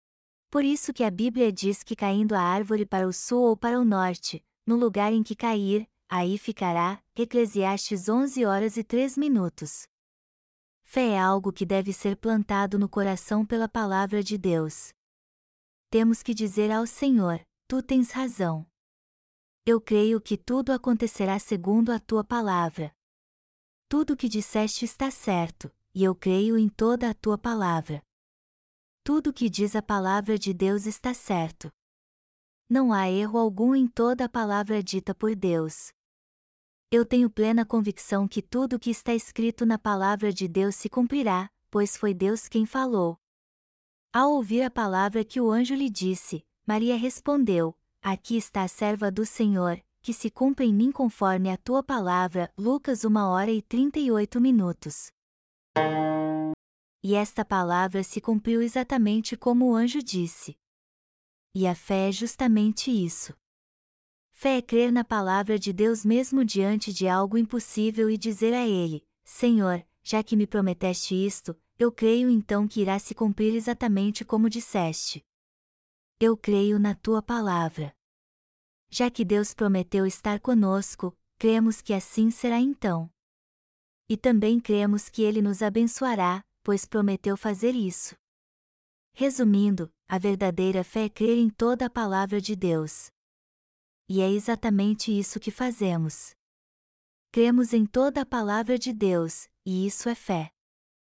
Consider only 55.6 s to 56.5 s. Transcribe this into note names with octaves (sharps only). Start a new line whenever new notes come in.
D#3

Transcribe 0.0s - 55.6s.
Por isso que a Bíblia diz que caindo a árvore para o sul ou para o norte, no lugar em que cair, aí ficará. Eclesiastes 11 horas e 3 minutos. Fé é algo que deve ser plantado no coração pela palavra de Deus. Temos que dizer ao Senhor: Tu tens razão. Eu creio que tudo acontecerá segundo a tua palavra. Tudo o que disseste está certo, e eu creio em toda a tua palavra. Tudo o que diz a palavra de Deus está certo. Não há erro algum em toda a palavra dita por Deus. Eu tenho plena convicção que tudo o que está escrito na palavra de Deus se cumprirá, pois foi Deus quem falou. Ao ouvir a palavra que o anjo lhe disse, Maria respondeu: Aqui está a serva do Senhor, que se cumpra em mim conforme a tua palavra. Lucas 1 hora e 38 minutos.